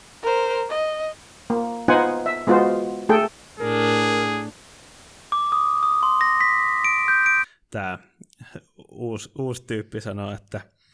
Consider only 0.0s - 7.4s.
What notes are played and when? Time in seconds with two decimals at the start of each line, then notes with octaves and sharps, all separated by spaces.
0.23 A#4 C5
0.69 D#5
1.50 A#3
1.88 B3 D#4 F4 C5 F#5 G#5
2.26 E5
2.47 G#3 B3 F4 F#4 C5
3.09 A3 G#4 A4 G5
3.60 A2 D4 G#4 A#4
5.32 D6
5.52 D#6
5.83 D#6
6.03 C6
6.21 A#6
6.41 B6
6.84 D7
7.08 G6
7.26 D7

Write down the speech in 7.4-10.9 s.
tämä uusi, uusi tyyppi sanoo, että